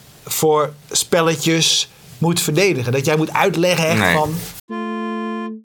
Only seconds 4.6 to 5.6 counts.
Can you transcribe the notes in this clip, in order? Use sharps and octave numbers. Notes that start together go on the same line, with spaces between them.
A3 F4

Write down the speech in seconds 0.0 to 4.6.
voor spelletjes moet verdedigen? Dat jij moet uitleggen echt nee, van.